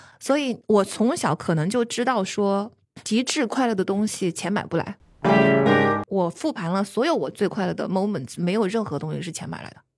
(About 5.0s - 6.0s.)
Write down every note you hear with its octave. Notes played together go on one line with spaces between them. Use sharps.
A1 C#3 F3 G3 G4 E5
G#2 D4 G4 A#4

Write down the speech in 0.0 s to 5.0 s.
所以我从小可能就知道说，极致快乐的东西钱买不来。